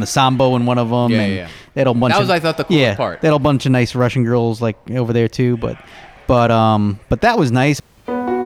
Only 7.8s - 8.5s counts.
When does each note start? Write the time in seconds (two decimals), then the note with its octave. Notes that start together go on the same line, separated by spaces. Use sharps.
8.08 B3
8.27 F#4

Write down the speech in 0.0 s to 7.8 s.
the sambo in one of them. Yeah, and yeah. They had a bunch. That of, was, I thought, the coolest yeah, part. They had a bunch of nice Russian girls like over there too, but. But um, but that was nice.